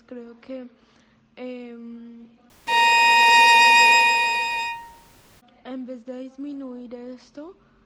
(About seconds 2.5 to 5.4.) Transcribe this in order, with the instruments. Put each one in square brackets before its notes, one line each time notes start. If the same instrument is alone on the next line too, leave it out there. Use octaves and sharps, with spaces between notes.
[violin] A#5 D#7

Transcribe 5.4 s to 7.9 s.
en vez de disminuir esto,